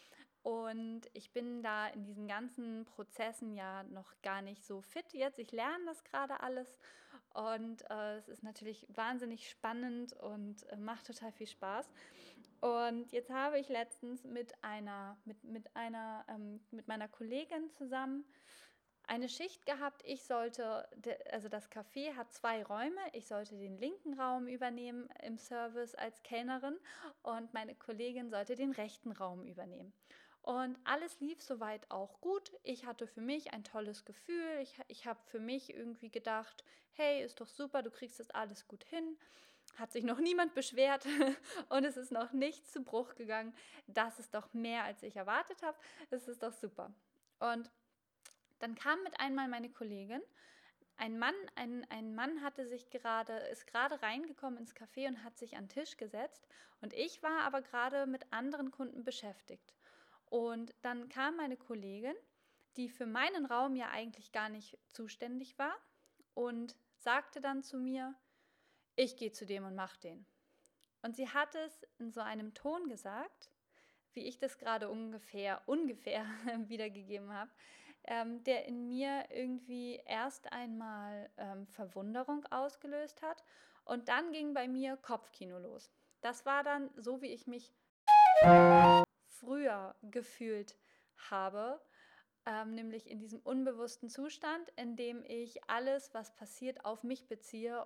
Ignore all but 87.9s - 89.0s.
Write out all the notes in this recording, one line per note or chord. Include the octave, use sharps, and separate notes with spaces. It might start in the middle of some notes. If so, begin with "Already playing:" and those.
G#5
F#5
D#5
F3 F5
F#5
G#5
A#5